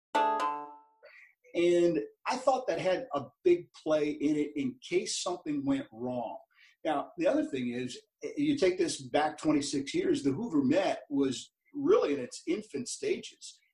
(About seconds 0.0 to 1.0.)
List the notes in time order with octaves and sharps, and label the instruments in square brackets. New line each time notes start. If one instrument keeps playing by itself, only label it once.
[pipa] A3 D4 G#4
D3